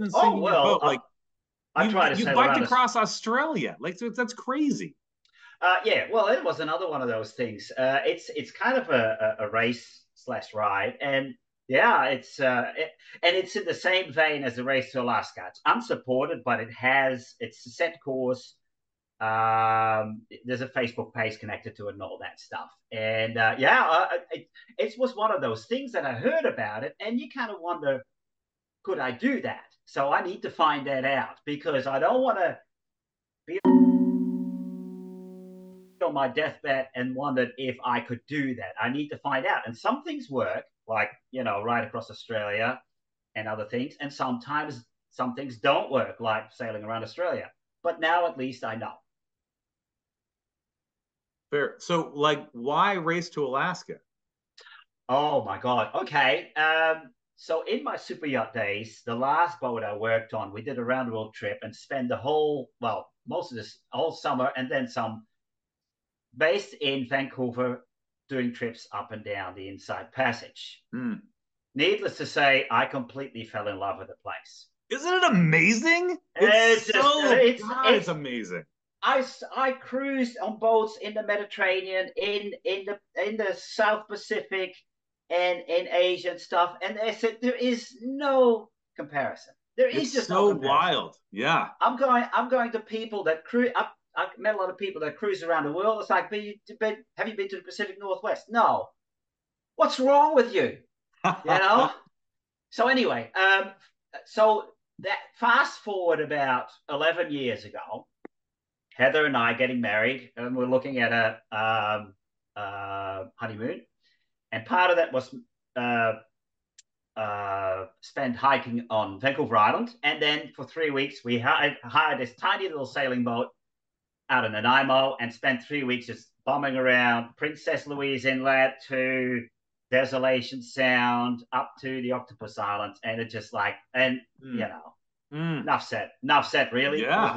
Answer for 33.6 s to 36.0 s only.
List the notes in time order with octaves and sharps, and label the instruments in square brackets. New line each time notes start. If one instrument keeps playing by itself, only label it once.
[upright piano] F#3 [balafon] B3 C4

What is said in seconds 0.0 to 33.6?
than singing oh, well, boat, like I, I to you biked across Australia, like so that's crazy. Uh, yeah, well, it was another one of those things. Uh, it's it's kind of a, a, race slash ride, and yeah, it's uh, it, and it's in the same vein as the race to Alaska. It's unsupported, but it has it's a set course. Um, there's a Facebook page connected to it and all that stuff. And uh, yeah, uh, it, it was one of those things that I heard about it, and you kind of wonder, could I do that? So I need to find that out because I don't want to be